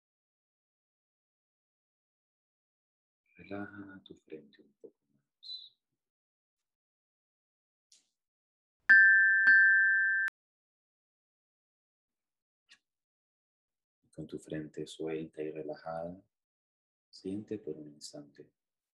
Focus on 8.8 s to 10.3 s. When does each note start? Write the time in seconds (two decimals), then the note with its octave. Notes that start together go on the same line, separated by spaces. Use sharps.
8.89 G6 A6
9.47 G6 A6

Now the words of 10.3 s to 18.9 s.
con tu frente suelta y relajada, siente por un instante